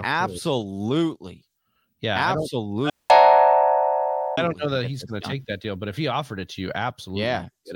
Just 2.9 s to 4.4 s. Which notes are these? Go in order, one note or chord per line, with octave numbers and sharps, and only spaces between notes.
C5 D5 E5 F#5 A5 A#5